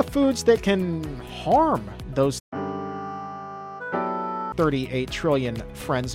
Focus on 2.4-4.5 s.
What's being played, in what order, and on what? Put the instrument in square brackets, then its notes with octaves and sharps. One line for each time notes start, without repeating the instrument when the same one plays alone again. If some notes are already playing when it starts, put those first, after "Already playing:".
[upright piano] F#2 D3 G3 [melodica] G4
[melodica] B4
[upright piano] F#3 B3 E4 G4 D5 [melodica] A4